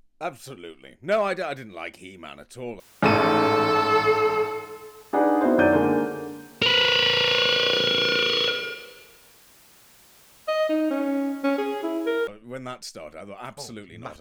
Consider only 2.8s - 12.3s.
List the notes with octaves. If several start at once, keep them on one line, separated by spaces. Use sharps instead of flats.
A1 G#2 A4 D#7
D4 D#4 G#4 B4 F#5
B3 E4 F#4 C5
F#2 D#3 F#3 D5 G6 D#7
D3 G#3 A#3 D4
A#4 B4
D#5
D#4
C#4
C#4
G#4
E4
A#4